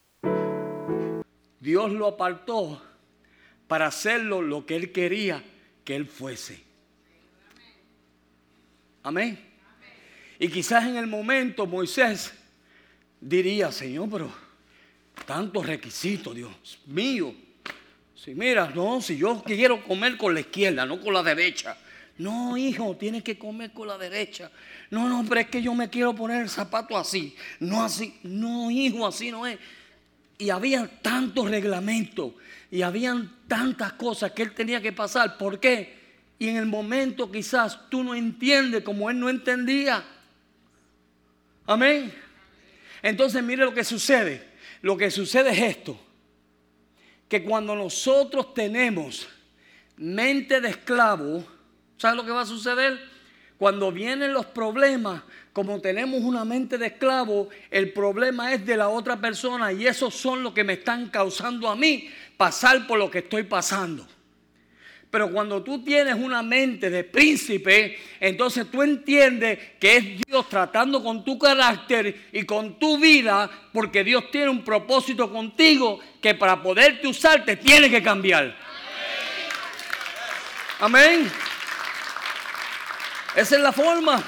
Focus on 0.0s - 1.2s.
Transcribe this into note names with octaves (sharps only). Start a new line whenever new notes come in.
D3 F#3 A3 E4 B4
E3 A3 F#4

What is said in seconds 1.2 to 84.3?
Dios lo apartó para hacerlo lo que él quería que él fuese. Amén. Y quizás en el momento Moisés diría, Señor, pero tantos requisitos, Dios mío. Si mira, no, si yo quiero comer con la izquierda, no con la derecha. No, hijo, tienes que comer con la derecha. No, no, pero es que yo me quiero poner el zapato así, no así. No, hijo, así no es. Y había tantos reglamentos y habían tantas cosas que él tenía que pasar. ¿Por qué? Y en el momento quizás tú no entiendes como él no entendía. Amén. Entonces mire lo que sucede. Lo que sucede es esto. Que cuando nosotros tenemos mente de esclavo, ¿Sabes lo que va a suceder? Cuando vienen los problemas, como tenemos una mente de esclavo, el problema es de la otra persona y esos son los que me están causando a mí pasar por lo que estoy pasando. Pero cuando tú tienes una mente de príncipe, entonces tú entiendes que es Dios tratando con tu carácter y con tu vida, porque Dios tiene un propósito contigo que para poderte usar te tiene que cambiar. Amén. Esa es la forma.